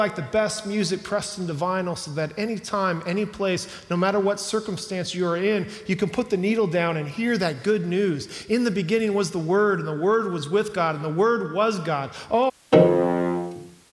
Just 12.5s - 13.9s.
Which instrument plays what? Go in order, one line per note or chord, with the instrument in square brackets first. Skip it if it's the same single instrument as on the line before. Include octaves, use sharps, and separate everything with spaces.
[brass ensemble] F2 [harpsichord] B2 D#3 F3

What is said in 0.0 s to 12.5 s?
like the best music pressed into vinyl so that anytime, any place, no matter what circumstance you are in, you can put the needle down and hear that good news. In the beginning was the Word, and the Word was with God, and the Word was God. Oh,